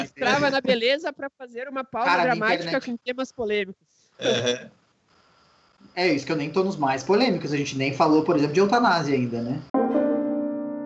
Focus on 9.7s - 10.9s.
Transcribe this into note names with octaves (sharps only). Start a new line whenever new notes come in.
C4
A#3
D4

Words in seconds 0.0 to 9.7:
efeito trava na beleza pra fazer uma pausa Cara, na dramática com temas polêmicos. É, É isso que eu nem tô nos mais polêmicos. A gente nem falou, por exemplo, de eutanásia ainda, né?